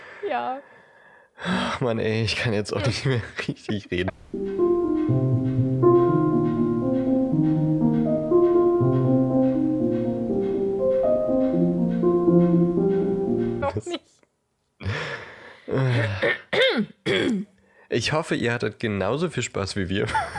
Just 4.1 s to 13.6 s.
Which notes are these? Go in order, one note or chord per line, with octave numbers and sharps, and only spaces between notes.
G3
F4
D#4
C3
C3
C3
F4
D#3
A#2
A#2
C4
C4
D#3
D#3
A#3
D#5
F4
F4
C3
C4
C4
D#4
A#2
A#3
G3
G3
C5
D#5
C4
F3
A#3
F4
F3
F3
G3
G3
A#2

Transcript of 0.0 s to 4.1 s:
ja, Ach Mann, ey, ich kann jetzt auch nicht mehr richtig reden.